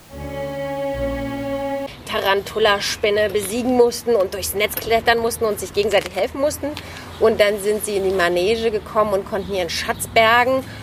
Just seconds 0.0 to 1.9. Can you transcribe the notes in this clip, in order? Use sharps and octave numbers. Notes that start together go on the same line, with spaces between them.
D2 D3 C#4
A#1 A#2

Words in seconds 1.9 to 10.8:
Tarantula-Spinne besiegen mussten und durchs Netz klettern mussten und sich gegenseitig helfen mussten. Und dann sind sie in die Manege gekommen und konnten ihren Schatz bergen